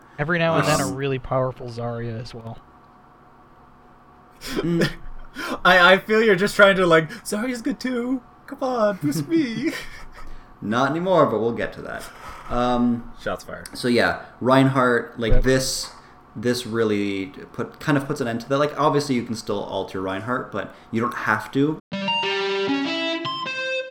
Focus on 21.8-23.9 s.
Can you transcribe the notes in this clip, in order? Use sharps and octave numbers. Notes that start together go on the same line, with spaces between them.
G3
A#5
G3
C#4
E4
C6
C5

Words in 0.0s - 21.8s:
Every now and then, a Um, really powerful Zarya as well. Mm, I, I feel you're just trying to, like, Zarya's good too. Come on, boost me. not anymore, but we'll get to that. Um, Shots fired. so yeah, Reinhardt, like Yep. this, this really put kind of puts an end to that. Like obviously you can still alter Reinhardt, but you don't have to.